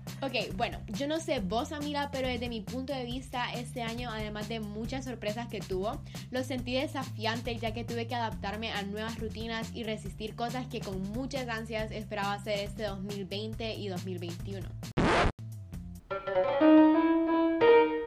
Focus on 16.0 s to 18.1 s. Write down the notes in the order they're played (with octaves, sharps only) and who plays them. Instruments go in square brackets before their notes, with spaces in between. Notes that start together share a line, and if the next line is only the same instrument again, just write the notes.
[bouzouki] G3
G3
F#3
C4
D4
C#4
[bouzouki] D4 [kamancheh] D#4
[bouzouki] D#4
[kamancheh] E4
E4
[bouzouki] D#4 [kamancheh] A#4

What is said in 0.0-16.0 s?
Ok, bueno, yo no sé vos, Amira, pero desde mi punto de vista, este año, además de muchas sorpresas que tuvo, lo sentí desafiante ya que tuve que adaptarme a nuevas rutinas y resistir cosas que con muchas ansias esperaba hacer este 2020 y 2021.